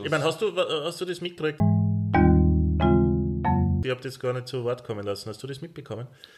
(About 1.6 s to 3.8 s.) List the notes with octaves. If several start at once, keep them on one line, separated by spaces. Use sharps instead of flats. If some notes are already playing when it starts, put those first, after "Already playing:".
Already playing: G#2 E3 G#3
D#2 D#3 G3 C4 F4
C#3 E3 G#3 C4 F4
F2 C#3 F#3 A#3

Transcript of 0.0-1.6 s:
Ich meine, hast du, hast du das mitgekriegt?